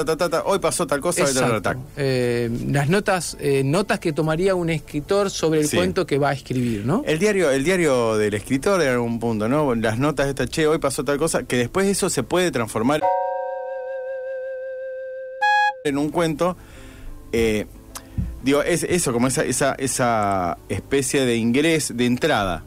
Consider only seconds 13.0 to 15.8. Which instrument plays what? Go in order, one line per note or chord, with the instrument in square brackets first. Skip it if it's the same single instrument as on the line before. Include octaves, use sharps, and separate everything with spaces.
[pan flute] C5 [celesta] C#5 F#5 A#5
[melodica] G#5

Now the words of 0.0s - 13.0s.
ta, hoy pasó tal cosa, hoy tal, tal. Eh, las notas, eh, notas que tomaría un escritor sobre el Sí. cuento que va a escribir, ¿no? El diario, el diario del escritor en algún punto, ¿no? Las notas de esta, che, hoy pasó tal cosa, que después eso se puede transformar